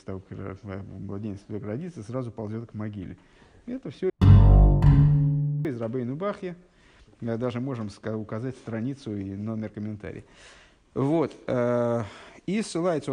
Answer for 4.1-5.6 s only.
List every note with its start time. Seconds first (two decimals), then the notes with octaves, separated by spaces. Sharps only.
4.21 G1 D3
4.82 D3 C#4